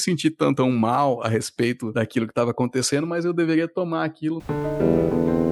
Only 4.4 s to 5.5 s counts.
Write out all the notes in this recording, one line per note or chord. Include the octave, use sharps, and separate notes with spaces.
D3
D#4
E2 G3
B3
E2 D3
C4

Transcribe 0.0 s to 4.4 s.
sentir tão, tão mal a respeito daquilo que estava acontecendo, mas eu deveria tomar aquilo,